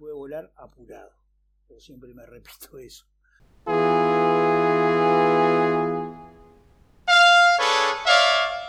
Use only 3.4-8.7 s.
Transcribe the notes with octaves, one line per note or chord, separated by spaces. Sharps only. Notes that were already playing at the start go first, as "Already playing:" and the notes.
E3 B3 F4 G#4
F5
D4 G#4 A4 B4 C#5
C#5 D5 E5 F5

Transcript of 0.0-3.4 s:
puede volar apurado. Yo siempre me repito eso.